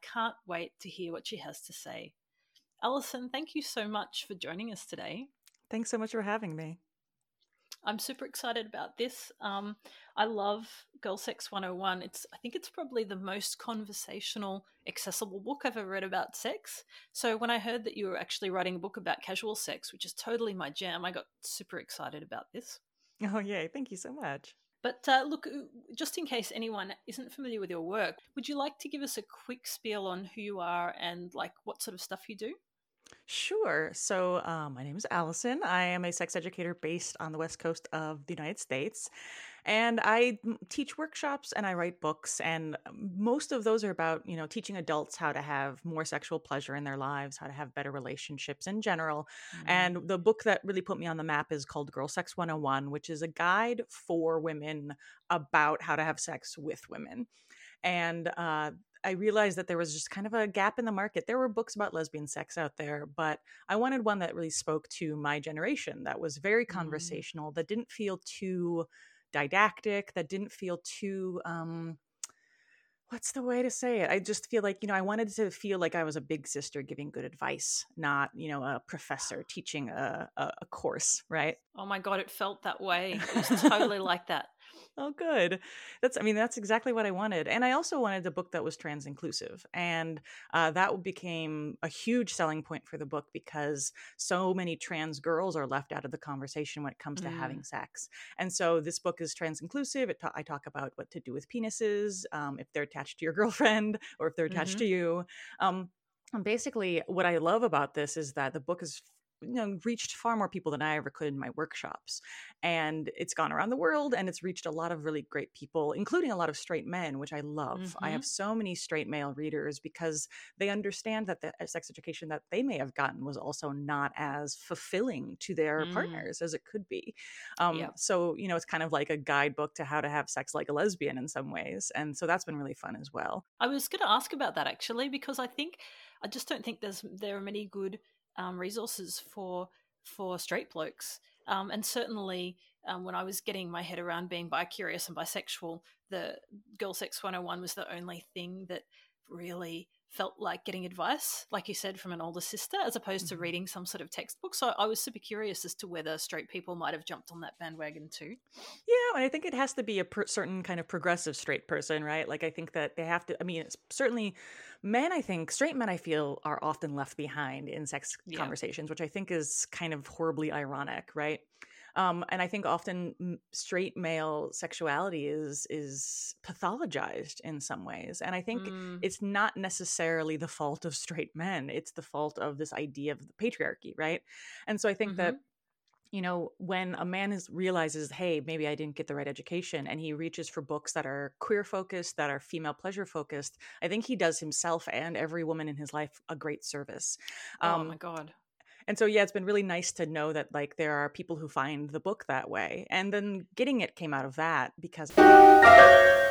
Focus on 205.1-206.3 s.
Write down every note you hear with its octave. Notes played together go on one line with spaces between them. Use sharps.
D#4 F#4 G4
E5 F5 D6 F6 A#6
C#5 G6